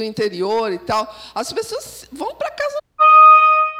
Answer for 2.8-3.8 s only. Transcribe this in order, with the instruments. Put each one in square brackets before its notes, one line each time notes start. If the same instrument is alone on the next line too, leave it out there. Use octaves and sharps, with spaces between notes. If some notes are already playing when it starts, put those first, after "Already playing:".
[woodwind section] D#5 D#6